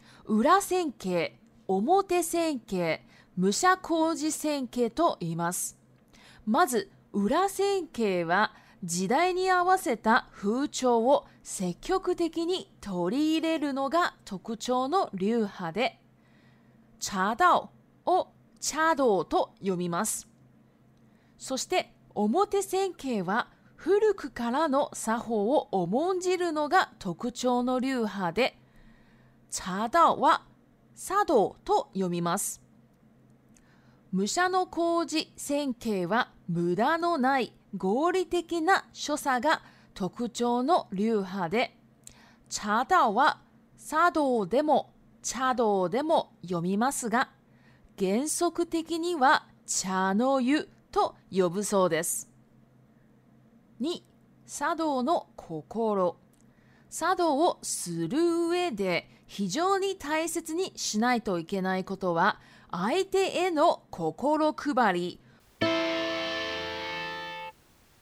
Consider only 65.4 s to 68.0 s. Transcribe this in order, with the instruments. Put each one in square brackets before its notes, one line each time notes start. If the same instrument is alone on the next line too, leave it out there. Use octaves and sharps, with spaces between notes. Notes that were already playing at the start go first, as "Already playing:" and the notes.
[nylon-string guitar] E4 [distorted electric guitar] A4 C5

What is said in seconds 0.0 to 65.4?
裏線形、表線形、武者工事線形と言います。まず、裏線形は時代に合わせた風潮を積極的に取り入れるのが特徴の流派で、茶道を茶道と読みます。そして表線形は古くからの作法を重んじるのが特徴の流派で、茶道は茶道と読みます。武者の工事線形は無駄のない合理的な所作が特徴の流派で、茶道は茶道でも茶道でも読みますが、原則的には茶の湯と呼ぶそうです。2、茶道の心。茶道をする上で非常に大切にしないといけないことは、相手への心配り、